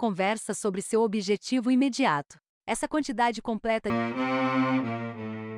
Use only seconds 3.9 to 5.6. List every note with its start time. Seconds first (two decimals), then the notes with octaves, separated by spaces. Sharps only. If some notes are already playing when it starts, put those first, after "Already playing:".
Already playing: A#2 A#3
4.14 C3 C4
4.82 A#2 A#3
5.16 A2 A3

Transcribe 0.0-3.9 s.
conversa sobre seu objetivo imediato. Essa quantidade completa